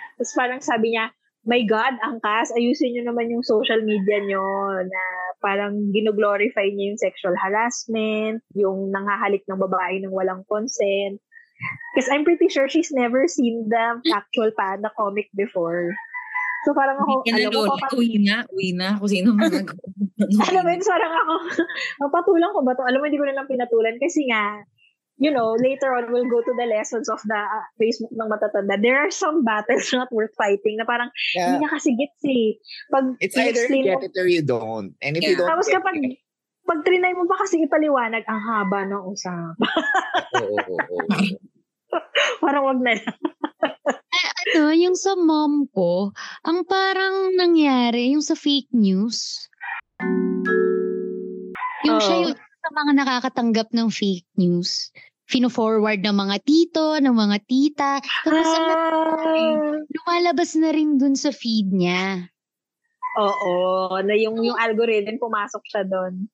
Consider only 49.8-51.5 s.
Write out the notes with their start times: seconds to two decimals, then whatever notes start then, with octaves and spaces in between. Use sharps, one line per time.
50.00 F#3 A3 B3 C4 F#4
50.45 F#4 A4 E6 G#6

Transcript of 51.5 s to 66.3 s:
yung Oo. siya yung sa mga nakakatanggap ng fake news, fino-forward ng mga tito, ng mga tita, tapos ang Ah, lumalabas na rin dun sa feed niya. Oo, na yung, yung algorithm, pumasok siya doon.